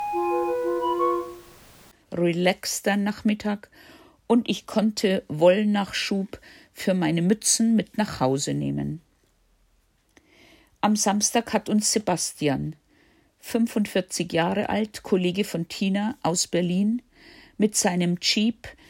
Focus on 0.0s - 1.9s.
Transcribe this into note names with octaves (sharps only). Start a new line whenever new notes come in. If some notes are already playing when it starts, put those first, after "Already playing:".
Already playing: G#5
F4
B4
B4
F4
F4 B5
B4 C#6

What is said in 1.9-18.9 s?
relaxter Nachmittag und ich konnte Wollnachschub für meine Mützen mit nach Hause nehmen. Am Samstag hat uns Sebastian, 45 Jahre alt, Kollege von Tina aus Berlin, mit seinem Jeep